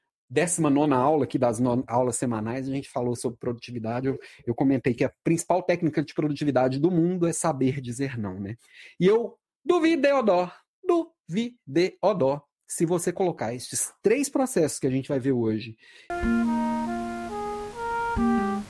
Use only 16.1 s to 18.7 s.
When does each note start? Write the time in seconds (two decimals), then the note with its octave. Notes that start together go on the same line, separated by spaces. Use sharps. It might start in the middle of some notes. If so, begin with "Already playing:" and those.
Already playing: F4
16.23 A#3
16.44 D#4
16.87 F4
17.30 G#4
17.74 A#4
18.16 A#3 G4
18.37 G#3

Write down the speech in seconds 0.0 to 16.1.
19 aula aqui das aulas semanais, a gente falou sobre produtividade. Eu, eu comentei que a principal técnica de produtividade do mundo é saber dizer não, né? E eu duvidei, Odó, duvidei, Odó, se você colocar esses três processos que a gente vai ver hoje